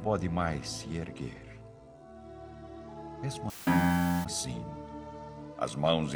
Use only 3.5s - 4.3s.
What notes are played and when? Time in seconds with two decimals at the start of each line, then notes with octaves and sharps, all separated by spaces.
3.67 F2